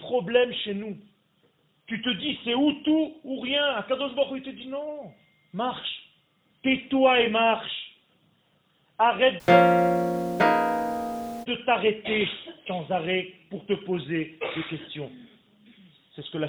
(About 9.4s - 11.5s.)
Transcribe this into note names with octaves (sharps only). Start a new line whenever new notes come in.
F3 A#3 C#4
A#3 D#4 G#4 B4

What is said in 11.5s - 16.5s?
de t'arrêter sans arrêt pour te poser des questions. C'est ce que la